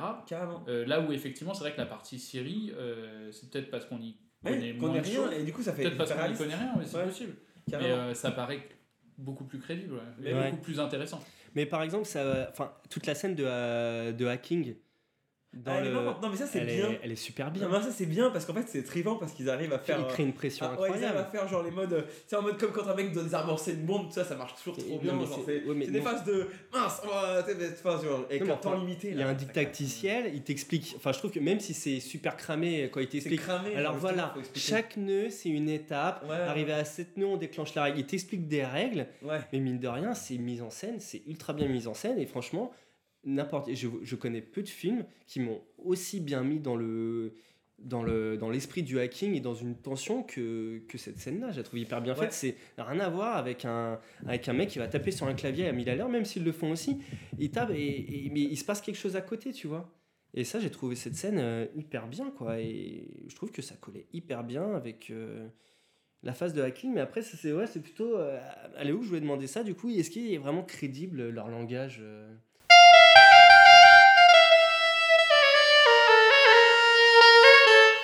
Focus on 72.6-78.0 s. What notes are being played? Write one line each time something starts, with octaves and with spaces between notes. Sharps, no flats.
F5
E5
G5
F5
G5
F5
G5
F5
F5
E5
E5
E5
D5
C#5
D5
A#4
A4
C#5
A4
A#4
A#4
C#5
A4